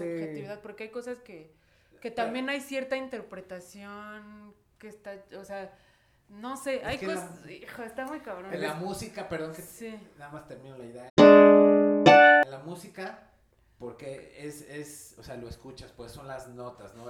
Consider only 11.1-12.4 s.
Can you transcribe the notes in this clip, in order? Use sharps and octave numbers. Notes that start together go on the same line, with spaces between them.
G#3 D4
D5 F#5 A5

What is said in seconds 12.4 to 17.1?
En la música, porque es, es, o sea, lo escuchas, pues son las notas, ¿no?